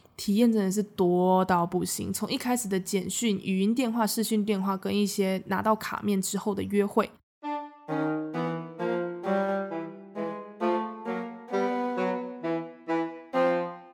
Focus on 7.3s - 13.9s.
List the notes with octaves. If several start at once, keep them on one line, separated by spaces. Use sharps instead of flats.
D4
D#3 C#4
E3 B3
F3 A#3
F#3 G3
E3
E3 G#3
F3 A3
F#3 A#3
G3 B3
F#3
E3
E3
F3 C4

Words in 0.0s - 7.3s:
体验，真的是多到不行。从一开始的简讯、语音电话、视讯电话，跟一些拿到卡面之后的约会，